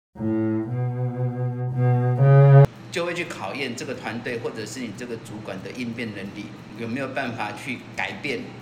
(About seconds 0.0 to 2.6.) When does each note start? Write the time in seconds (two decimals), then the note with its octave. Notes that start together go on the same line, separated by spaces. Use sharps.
0.18 A2
0.68 B2
1.71 B2
2.22 C#3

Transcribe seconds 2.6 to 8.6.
就会去考验这个团队或者是你这个主管的应变能力，有没有办法去改变